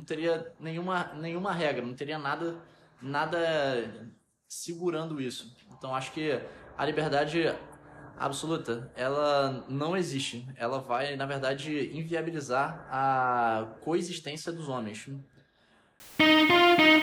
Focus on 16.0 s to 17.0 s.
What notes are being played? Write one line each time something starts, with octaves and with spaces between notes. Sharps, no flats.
D#4
F4
D#4